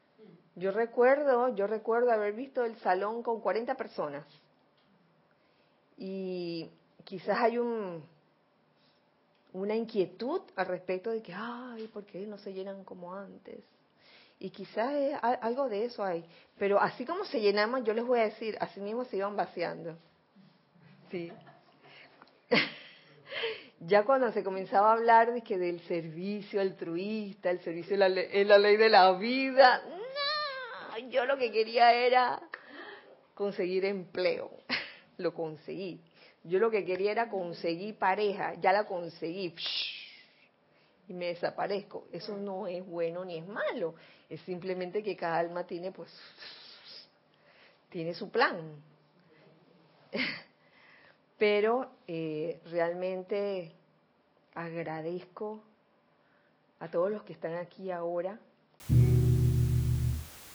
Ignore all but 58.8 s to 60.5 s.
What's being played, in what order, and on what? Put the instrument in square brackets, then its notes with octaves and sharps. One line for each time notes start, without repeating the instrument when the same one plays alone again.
[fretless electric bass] D#1 D#2 B2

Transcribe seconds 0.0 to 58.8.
Yo recuerdo, yo recuerdo haber visto el salón con 40 personas. Y quizás hay un una inquietud al respecto de que, ay, ¿por qué no se llenan como antes? Y quizás algo de eso hay. Pero así como se llenaban, yo les voy a decir, así mismo se iban vaciando. Sí. ya cuando se comenzaba a hablar de que del servicio altruista, el servicio es la, ley de la vida, no, yo lo que quería era conseguir empleo, lo conseguí. Yo lo que quería era conseguir pareja, ya la conseguí. Y me desaparezco. Eso no es bueno ni es malo. Es simplemente que cada alma tiene, pues, tiene su plan pero eh, realmente agradezco a todos los que están aquí ahora